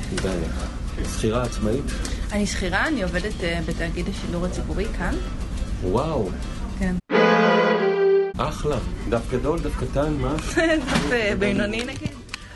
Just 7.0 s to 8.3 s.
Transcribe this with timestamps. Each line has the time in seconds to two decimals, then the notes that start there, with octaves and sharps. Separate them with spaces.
7.11 F3 G#3 A3 B4
7.76 G4